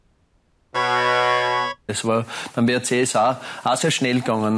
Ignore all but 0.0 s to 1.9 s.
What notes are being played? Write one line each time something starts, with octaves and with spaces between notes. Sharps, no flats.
B2 C#5 B5 C#6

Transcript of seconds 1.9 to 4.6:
Es war beim WRC ist auch, auch sehr schnell gegangen.